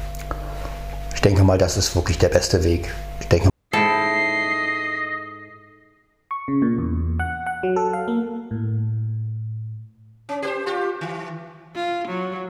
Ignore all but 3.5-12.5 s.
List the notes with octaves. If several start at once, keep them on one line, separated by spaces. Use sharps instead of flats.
G#2 E4 A4 D#5 G5 C7
C#6
C#3
A#2
E2
F#5
F#5
F#3
A4
F5
A#3
A2
C#4
G4 B4 C5
F4 G4
D#3
F4
F#3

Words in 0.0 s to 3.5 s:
Ich denke mal, das ist wirklich der beste Weg. Ich denke